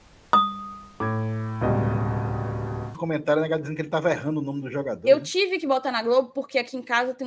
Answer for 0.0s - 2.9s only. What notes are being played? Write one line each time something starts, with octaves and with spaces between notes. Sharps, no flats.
D#6
A2 D6 G#6
D1 C#2 B2 G3 D#5